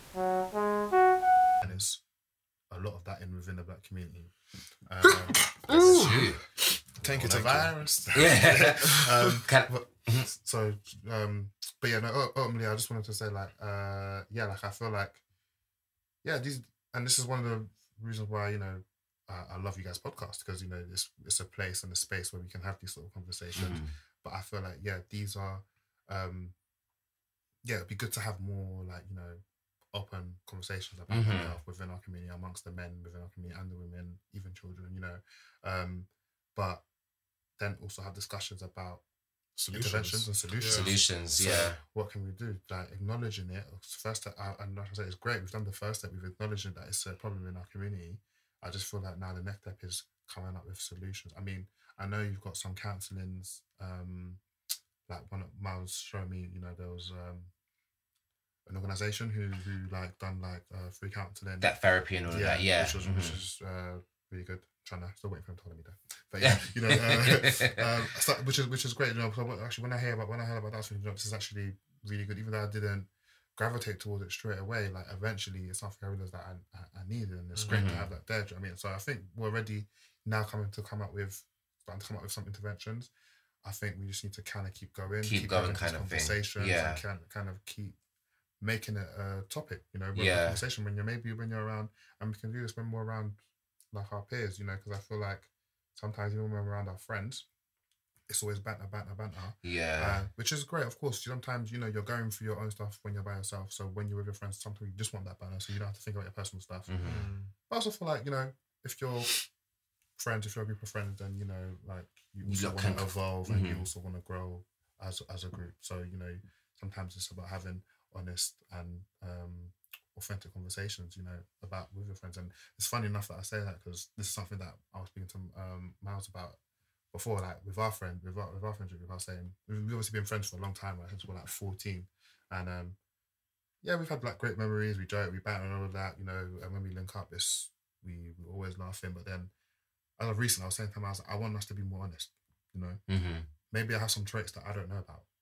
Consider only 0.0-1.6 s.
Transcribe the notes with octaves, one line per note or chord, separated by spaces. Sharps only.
F#3
G#3
F#4
F#5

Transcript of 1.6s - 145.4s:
and it's a lot of that in within the black community. Um, That's true. Thank you, the thank you. virus. Yeah. um, but, so um, but yeah, no. Ultimately, I just wanted to say like, uh, yeah, like I feel like, yeah, these, and this is one of the reasons why you know I, I love you guys podcast because you know it's it's a place and a space where we can have these sort of conversations. Mhm. But I feel like yeah, these are, um, yeah, it'd be good to have more like you know open conversations about mental Mhm. health within our community, amongst the men within our community and the women, even children. You know, um, but then also have discussions about interventions and solutions. Solutions, So yeah. What can we do? Like acknowledging it. First, step, I, and like I said, it's great. We've done the first step. We've acknowledged that it's a problem in our community. I just feel like now the next step is coming up with solutions. I mean, I know you've got some counselings. Um, like one of Miles showing me, you know, there was um, an organisation who who like done like uh, free counselling. That therapy and all of that, yeah. which was Mhm. which is uh, really good. Trying to still waiting for him to tell me that, but yeah, you know, uh, um, so, which is which is great. You know, actually, when I hear about when I heard about that, you know, this is actually really good. Even though I didn't gravitate towards it straight away, like eventually, it's something I realized that I, I, I needed, and it's great to Mhm. have that there. you know I mean, so I think we're ready now coming to come up with starting to come up with some interventions. I think we just need to kind of keep going, Keep having going kind of conversations, Yeah. and kind kind of keep making it a topic. You know, Yeah. a conversation when you're maybe when you're around, and we can do this when we're around like our peers. You know, because I feel like sometimes even when we're around our friends, it's always banter, banter, banter. Yeah. Uh, which is great, of course. Sometimes you know you're going through your own stuff when you're by yourself. So when you're with your friends, sometimes you just want that balance, so you don't have to think about your personal stuff. Mhm. Mm. But I also feel like you know if you're friends, if you're a group of friends, then you know like you You also lot want to can- evolve and you Mhm. also want to grow as as a group. So you know sometimes it's about having honest and um, authentic conversations. You know about with your friends, and it's funny enough that I say that because this is something that I was speaking to um, Miles about before, like with our friend, with our with our friendship, with our saying we've obviously been friends for a long time, right? Since we're like fourteen, and um, yeah, we've had like great memories. We joke, we banter, and all of that, you know. And when we link up, it's we we always laughing. But then, as of recent, I was saying to him, I was like, I want us to be more honest. You know, Mhm. maybe I have some traits that I don't know about